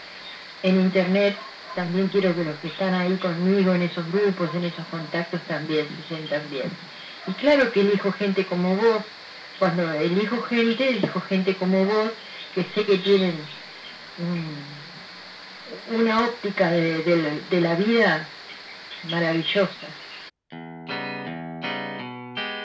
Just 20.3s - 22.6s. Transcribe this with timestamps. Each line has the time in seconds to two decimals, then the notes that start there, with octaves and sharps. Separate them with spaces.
20.52 E2
20.89 C#3 G3 B3 D#4
21.27 E2
21.63 C#3 G3 B3 D#4
21.99 B2
22.37 G#3 B3 G4